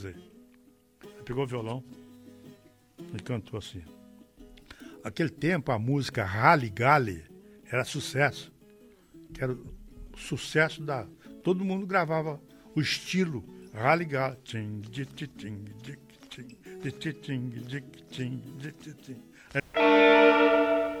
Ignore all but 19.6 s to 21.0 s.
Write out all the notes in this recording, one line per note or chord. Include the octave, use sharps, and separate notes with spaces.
D4 A#4 E5 A5